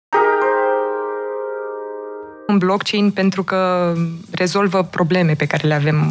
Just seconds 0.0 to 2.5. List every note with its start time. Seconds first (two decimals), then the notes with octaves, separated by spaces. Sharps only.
0.13 D#4 G4 G#4 A#4 A#5
0.41 C5